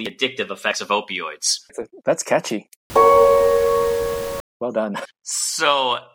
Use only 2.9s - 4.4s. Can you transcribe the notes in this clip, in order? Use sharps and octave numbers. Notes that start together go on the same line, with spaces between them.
A#4 C#5 F#5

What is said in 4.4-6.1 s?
Well done. So